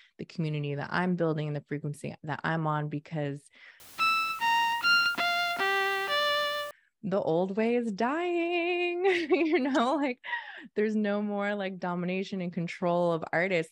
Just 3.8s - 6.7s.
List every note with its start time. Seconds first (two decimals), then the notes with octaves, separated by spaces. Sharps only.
3.98 E6
4.40 A#5
4.82 F6
5.16 F5
5.58 G4
6.09 D5